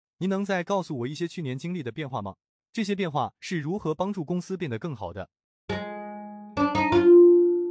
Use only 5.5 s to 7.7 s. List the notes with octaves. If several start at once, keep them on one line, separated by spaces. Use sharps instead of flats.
G#3
D4
D#4
F4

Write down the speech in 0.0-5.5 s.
您能再告诉我一些去年经历的变化吗？这些变化是如何帮助公司变得更好的？